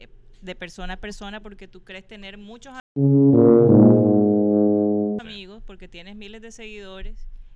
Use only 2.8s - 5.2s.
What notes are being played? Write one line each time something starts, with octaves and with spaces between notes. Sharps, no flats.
C#3
A#2
G#2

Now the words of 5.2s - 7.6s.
amigos, porque tienes miles de seguidores